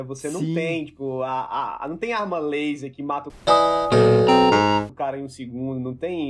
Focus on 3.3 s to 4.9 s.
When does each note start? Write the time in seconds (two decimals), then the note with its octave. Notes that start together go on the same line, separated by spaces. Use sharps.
3.47 E3 D#4 E4 D5 G#5 D#6
3.92 B1 A#2 D#4
4.28 C4 A#5
4.52 G#2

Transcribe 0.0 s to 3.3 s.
Você não Sim. tem, tipo, a, a- não tem arma laser que mata